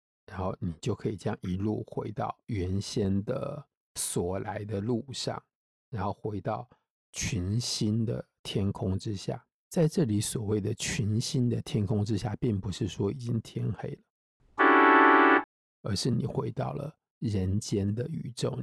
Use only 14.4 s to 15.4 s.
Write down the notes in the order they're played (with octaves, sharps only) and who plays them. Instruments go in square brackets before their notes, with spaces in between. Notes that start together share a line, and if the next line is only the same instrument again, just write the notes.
[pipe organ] C#4 D4 E4 F#4 G4 A4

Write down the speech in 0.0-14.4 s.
然后你就可以这样一路回到原先的所来的路上，然后回到群星的天空之下。在这里，所谓的群星的天空之下，并不是说已经天黑了，